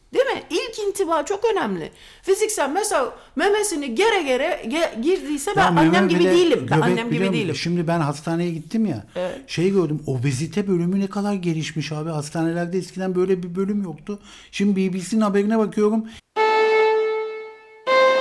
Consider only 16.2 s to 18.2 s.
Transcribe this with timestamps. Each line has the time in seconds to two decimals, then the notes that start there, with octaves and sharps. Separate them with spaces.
16.38 A4
17.88 C5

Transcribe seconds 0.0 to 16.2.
Değil mi? İlk intiba çok önemli. Fiziksel mesela memesini gere gere ge- girdiyse ben Ya annem gibi değilim. Ben annem gibi musun? değilim. Şimdi ben hastaneye gittim ya. Evet. Şey gördüm obezite bölümü ne kadar gelişmiş abi. Hastanelerde eskiden böyle bir bölüm yoktu. Şimdi BBC'nin haberine bakıyorum.